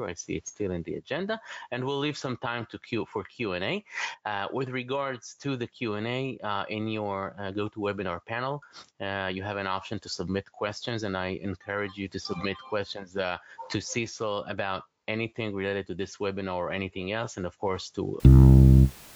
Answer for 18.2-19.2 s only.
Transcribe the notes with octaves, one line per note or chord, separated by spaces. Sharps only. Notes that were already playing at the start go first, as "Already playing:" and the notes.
C2